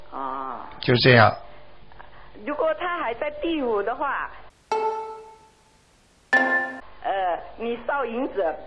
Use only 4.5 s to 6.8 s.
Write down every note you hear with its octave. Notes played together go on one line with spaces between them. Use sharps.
A4
C4 F4 A6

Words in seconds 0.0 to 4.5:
啊就这样。如果他还在地府的话，